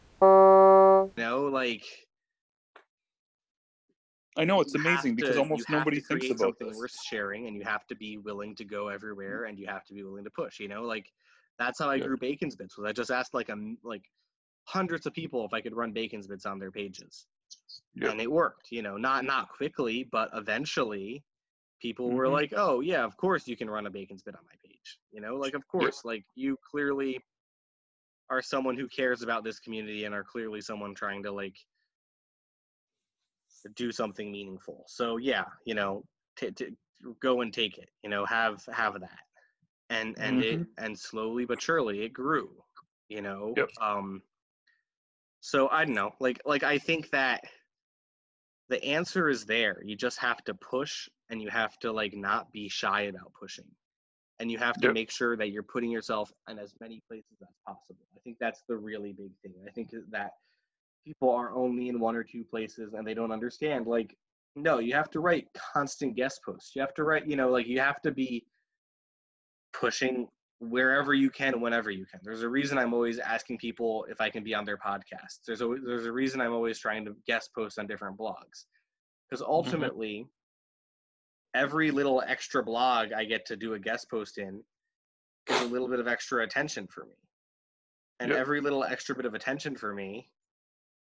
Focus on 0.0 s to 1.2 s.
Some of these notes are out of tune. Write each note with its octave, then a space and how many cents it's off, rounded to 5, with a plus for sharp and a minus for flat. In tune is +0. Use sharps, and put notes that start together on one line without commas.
G3 -35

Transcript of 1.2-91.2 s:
know. Like I know it's amazing because almost nobody thinks about something this. worth sharing and you have to be willing to go everywhere and you have to be willing to push you know like that's how i Yeah. grew bacon's bits was i just asked like um like hundreds of people if i could run bacon's bits on their pages Yeah. and it worked you know not not quickly but eventually people were Mhm. like oh yeah of course you can run a bacon's bit on my page you know like of course like you clearly are someone who cares about this community and are clearly someone trying to like do something meaningful. So yeah, you know, t- t- go and take it. You know, have have that, and and it and slowly but surely it grew. You know, Yep. um. So I don't know, like like I think that the answer is there. You just have to push, and you have to like not be shy about pushing, and you have to Yep. make sure that you're putting yourself in as many places as possible. I think that's the really big thing. I think that people are only in one or two places and they don't understand like no you have to write constant guest posts you have to write you know like you have to be pushing wherever you can whenever you can. There's a reason i'm always asking people if i can be on their podcasts there's a there's a reason i'm always trying to guest post on different blogs. Because mm-hmm. ultimately every little extra blog i get to do a guest post in is a little bit of extra attention for me. And Yep. every little extra bit of attention for me